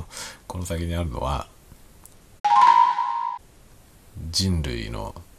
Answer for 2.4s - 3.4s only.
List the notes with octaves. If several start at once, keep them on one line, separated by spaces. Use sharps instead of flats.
G#5
A#5
C6
B5
A#5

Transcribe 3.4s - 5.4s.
人類の